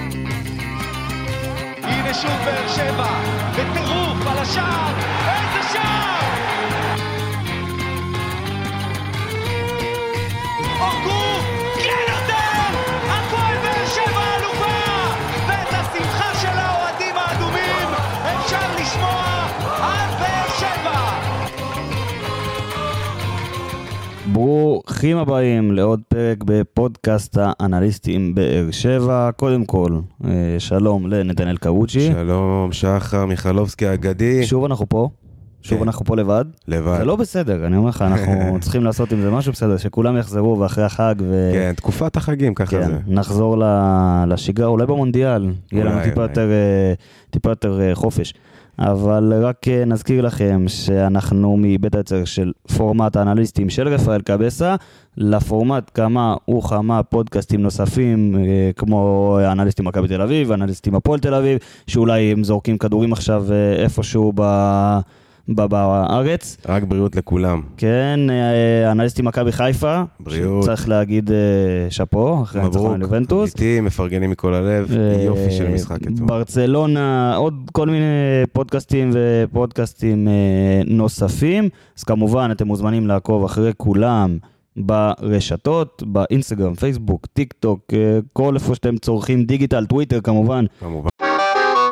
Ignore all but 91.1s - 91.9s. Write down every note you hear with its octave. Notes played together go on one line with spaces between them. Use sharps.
D#3 C#4 G4
D5 G5
C4 G4 G#4
B3 C#6